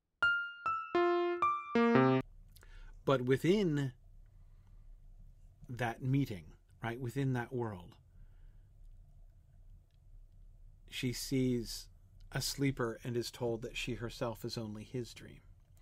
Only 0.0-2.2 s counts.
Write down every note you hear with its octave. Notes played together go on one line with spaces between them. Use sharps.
F6
E6
F4
D6
A#3
C3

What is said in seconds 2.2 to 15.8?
But within that meeting, right, within that world, she sees a sleeper and is told that she herself is only his dream.